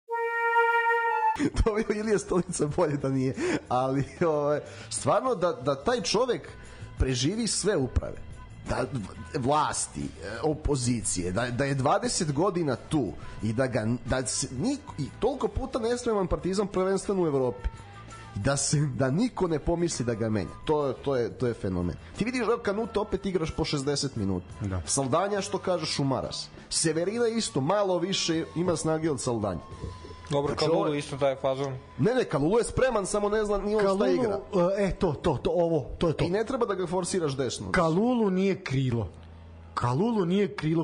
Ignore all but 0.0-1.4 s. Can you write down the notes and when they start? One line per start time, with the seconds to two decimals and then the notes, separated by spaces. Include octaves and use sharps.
0.09 A#4
1.09 A5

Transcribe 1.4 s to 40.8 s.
doveo Ilija Stolica bolje da nije, ali ove, stvarno da, da taj čovek preživi sve uprave da vlasti, e, opozicije, da, da je 20 godina tu i da ga da se niko, i toliko puta nespreman partizan prvenstveno u Evropi da se da niko ne pomisli da ga menja. To je to je to je fenomen. Ti vidiš da Kanuta opet igraš po 60 minuta. Da. Saldanja što kaže Šumaras. Severina isto malo više ima snage od Saldanja. Dobro, Znači, Kalulu ovo- isto taj fazon. Ne, ne, Kalulu je spreman, samo ne zna ni on šta Kalulu, igra. e, to, to, to, ovo, to je to. I ne treba da ga forsiraš desno. Kalulu nije krilo. Kalulu nije krilo.